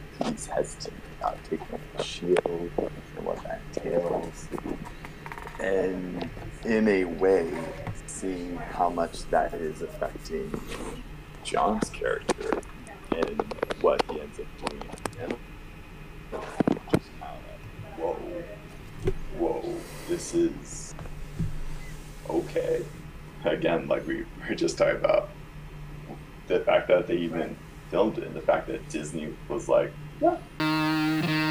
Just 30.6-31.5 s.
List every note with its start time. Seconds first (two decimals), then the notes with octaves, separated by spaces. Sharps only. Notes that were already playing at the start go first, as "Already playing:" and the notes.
Already playing: D#3
31.23 F3
31.28 D#3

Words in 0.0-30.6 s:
he's hesitant about taking the shield and what that entails. And in a way, seeing how much that is affecting John's character and what he ends up doing. Just kind of whoa, whoa, this is okay. Again, like we were just talking about, the fact that they even filmed it, and the fact that Disney was like, yeah,